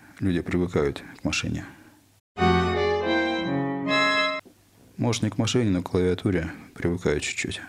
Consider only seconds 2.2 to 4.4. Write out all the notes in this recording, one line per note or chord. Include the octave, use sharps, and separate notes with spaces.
F2 A3 F#4 G4 F#5 D#6
G#4 D5
A#3 E4 C5 G5
C#3 F#3
D#5 C6 E6 G#6